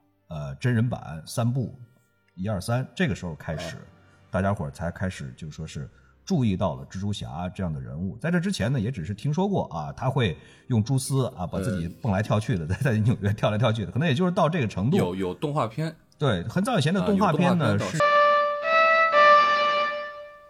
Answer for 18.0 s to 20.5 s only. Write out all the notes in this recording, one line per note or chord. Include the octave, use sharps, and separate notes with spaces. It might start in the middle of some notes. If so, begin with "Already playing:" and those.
Already playing: D5
E5
D5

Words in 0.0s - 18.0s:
呃真人版三部一二三，这个时候开始，大家伙才开始就说是。注意到了蜘蛛侠这样的人物，在这之前呢，也只是听说过啊，他会用蛛丝啊，把自己蹦来跳去的，在在纽约跳来跳去的，可能也就是到这个程度。有有动画片，对，很早以前的动画片呢，是。